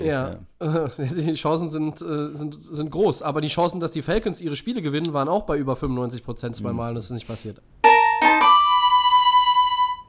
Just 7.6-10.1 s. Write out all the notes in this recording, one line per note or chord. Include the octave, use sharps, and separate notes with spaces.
A#4 A5 A#5
D#4 C5 A5
B5 D6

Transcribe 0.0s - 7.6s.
Ja, die Chancen sind, äh, sind, sind groß, aber die Chancen, dass die Falcons ihre Spiele gewinnen, waren auch bei über 95 Prozent zweimal und das ist nicht passiert.